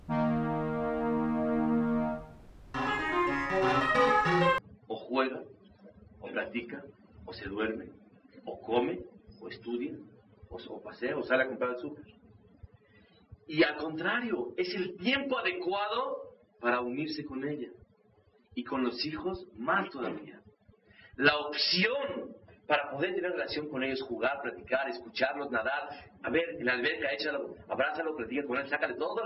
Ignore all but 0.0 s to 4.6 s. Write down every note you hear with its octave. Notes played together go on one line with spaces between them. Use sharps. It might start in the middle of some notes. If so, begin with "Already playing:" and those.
D#3 A#3
B2
G#4
D#4
F4
C#3
F#3
B2
D#5
A3
G#4
E3
C5